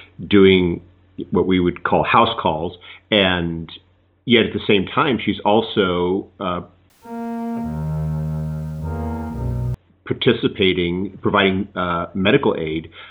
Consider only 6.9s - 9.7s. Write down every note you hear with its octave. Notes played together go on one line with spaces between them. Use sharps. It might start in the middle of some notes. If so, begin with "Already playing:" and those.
A#3
D#2
E2 A#3
B1 F#2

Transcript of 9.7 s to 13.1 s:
participating, providing uh, medical aid